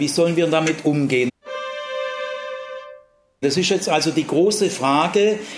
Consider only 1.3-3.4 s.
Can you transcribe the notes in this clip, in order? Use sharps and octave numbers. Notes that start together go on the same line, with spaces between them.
C5 D5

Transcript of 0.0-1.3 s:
Wie sollen wir damit umgehen?